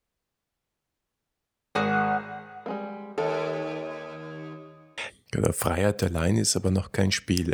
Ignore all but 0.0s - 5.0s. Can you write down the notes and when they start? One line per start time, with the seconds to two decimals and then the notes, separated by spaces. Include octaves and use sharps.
1.75 G#1 F#4 G#4 F#5
2.66 G3 G#3 A#3
3.18 D#2 A4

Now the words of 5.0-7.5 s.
Genau, Freiheit allein ist aber noch kein Spiel.